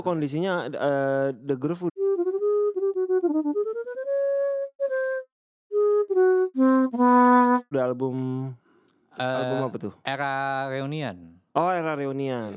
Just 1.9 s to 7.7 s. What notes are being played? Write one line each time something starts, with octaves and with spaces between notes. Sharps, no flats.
G4
F4
F#4
G4
G#4
F#4
G4
F#4
F#4
F4
D4
D#4
D4
G#4
A4
A#4
B4
C5
C#5
C#5
C5
G#4
G4
F#4
C4
A#3
B3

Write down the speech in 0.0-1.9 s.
kondisinya eh, The Groove